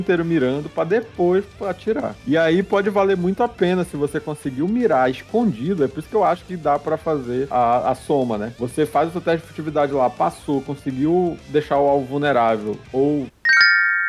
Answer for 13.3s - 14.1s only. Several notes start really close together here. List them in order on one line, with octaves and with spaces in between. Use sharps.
A#6 G6 C#7 F6 A6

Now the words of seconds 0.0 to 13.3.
inteiro mirando para depois atirar. E aí pode valer muito a pena se você conseguiu mirar escondido. É por isso que eu acho que dá para fazer a, a soma, né? Você faz o seu teste de furtividade lá, passou, conseguiu deixar o alvo vulnerável ou